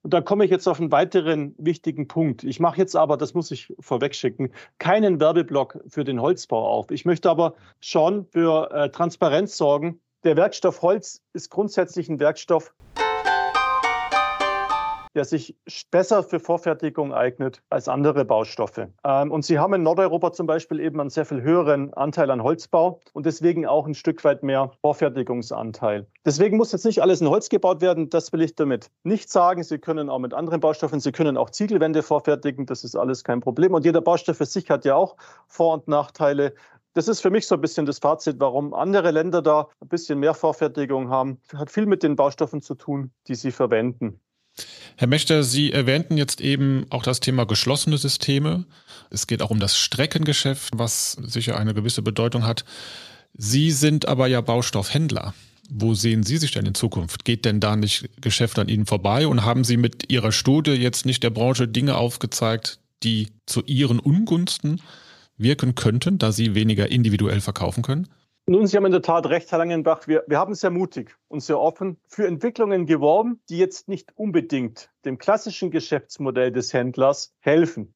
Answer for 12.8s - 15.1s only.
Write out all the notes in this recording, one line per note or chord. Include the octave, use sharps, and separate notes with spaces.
A4 C5 F#5 A#5
G4 C5 F#5 A5
C5 G5 C6 D#6
A#4 F#5 A#5 D6
D5 G5 C6 D#6
G4 D5 G5 C6
D5 A5 D#6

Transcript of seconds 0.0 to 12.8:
Und da komme ich jetzt auf einen weiteren wichtigen Punkt. Ich mache jetzt aber, das muss ich vorwegschicken, keinen Werbeblock für den Holzbau auf. Ich möchte aber schon für äh, Transparenz sorgen der Werkstoff Holz ist grundsätzlich ein Werkstoff,